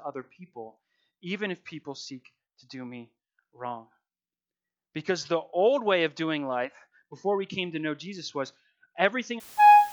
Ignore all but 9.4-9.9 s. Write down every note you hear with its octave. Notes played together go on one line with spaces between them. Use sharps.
G#5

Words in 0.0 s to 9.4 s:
other people, even if people seek to do me wrong. Because the old way of doing life before we came to know Jesus was everything